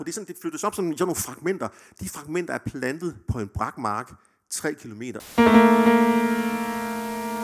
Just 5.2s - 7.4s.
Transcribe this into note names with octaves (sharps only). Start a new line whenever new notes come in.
A#3
A3
A#3
A#3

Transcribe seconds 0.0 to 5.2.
Det er sådan, det flyttes op som sådan nogle fragmenter. De fragmenter er plantet på en brakmark 3 kilometer.